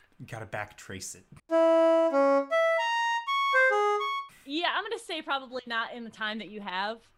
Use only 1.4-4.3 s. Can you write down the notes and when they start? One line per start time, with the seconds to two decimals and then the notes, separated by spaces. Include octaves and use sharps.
1.51 E4
2.12 C#4
2.51 E5
2.79 A#5
3.27 C#6
3.54 C5
3.71 G#4
4.00 C#6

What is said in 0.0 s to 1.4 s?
You gotta back trace it.